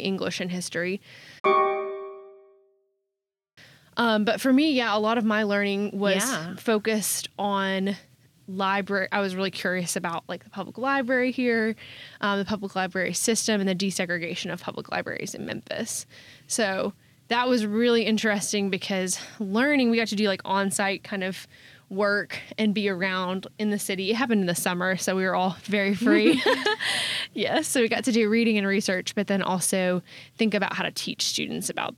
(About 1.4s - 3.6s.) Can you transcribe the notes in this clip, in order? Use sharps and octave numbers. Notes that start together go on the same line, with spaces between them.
G4 D#5 C#6 D6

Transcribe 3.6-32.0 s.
Um, but for me, yeah, a lot of my learning was Yeah. focused on library. I was really curious about like the public library here, um, the public library system, and the desegregation of public libraries in Memphis. So that was really interesting because learning, we got to do like on site kind of work and be around in the city. It happened in the summer, so we were all very free. yes, so we got to do reading and research, but then also think about how to teach students about